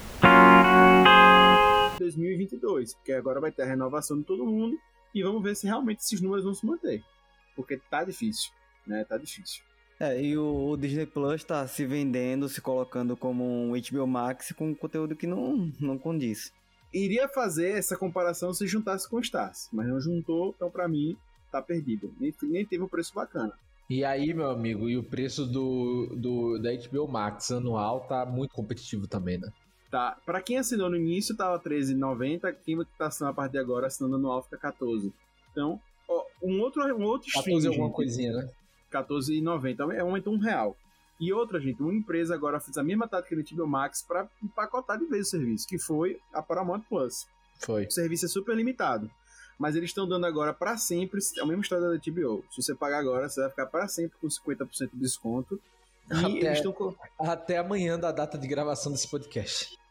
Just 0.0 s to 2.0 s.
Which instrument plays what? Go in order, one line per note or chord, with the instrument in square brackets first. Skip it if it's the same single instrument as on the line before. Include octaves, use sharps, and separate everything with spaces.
[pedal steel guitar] F#3 A#3 C#4 F4
F#4
G#4 C5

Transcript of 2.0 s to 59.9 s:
2022, porque agora vai ter a renovação de todo mundo e vamos ver se realmente esses números vão se manter, porque tá difícil né? Tá difícil. É, e o, o, Disney Plus tá se vendendo, se colocando como um HBO Max com conteúdo que não, não condiz. Iria fazer essa comparação se juntasse com o Stars, mas não juntou, então para mim tá perdido. Nem, nem teve um preço bacana. E aí, meu amigo, e o preço do, do da HBO Max anual tá muito competitivo também, né? Tá. Pra quem assinou no início, tava R$13,90. Quem tá assinando a partir de agora, assinando anual, fica 14. Então, ó, um outro, um outro 14 stream, alguma gente, coisinha, né? 14,90. É aumento um real. E outra, gente, uma empresa agora fez a mesma tática no HBO Max para empacotar de vez o serviço, que foi a Paramount Plus. Foi. O serviço é super limitado. Mas eles estão dando agora para sempre, é a mesma história da HBO. Se você pagar agora, você vai ficar para sempre com 50% de desconto. E Até- eles estão. Até amanhã da data de gravação desse podcast.